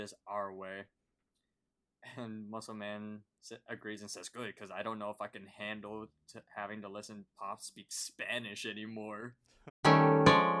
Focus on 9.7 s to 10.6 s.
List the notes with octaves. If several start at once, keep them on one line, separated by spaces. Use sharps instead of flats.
D#3 G3 A3 C#4
F3 G#3 C#5 D5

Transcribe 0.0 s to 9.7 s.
this our way." And Muscle Man agrees and says, "Good, because I don't know if I can handle t- having to listen Pop speak Spanish anymore."